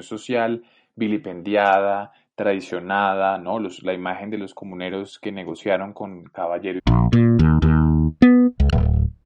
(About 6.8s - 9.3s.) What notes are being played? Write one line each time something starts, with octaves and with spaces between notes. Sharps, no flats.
A#1
A#2
D#2
D#2
B3
C#2
D1